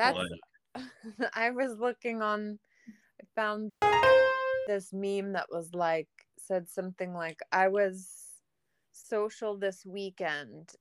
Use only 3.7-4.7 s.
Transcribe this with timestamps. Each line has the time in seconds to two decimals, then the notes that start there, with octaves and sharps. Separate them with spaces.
3.82 G#4
3.93 A#5
4.03 C5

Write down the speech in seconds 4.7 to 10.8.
this meme that was like said something like I was social this weekend